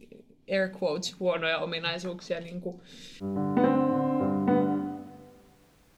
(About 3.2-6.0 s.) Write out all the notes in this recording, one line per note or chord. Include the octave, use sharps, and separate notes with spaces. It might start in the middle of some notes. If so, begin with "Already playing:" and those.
Already playing: G2
D3
B3
D3 C4
D3
G2
D3 B3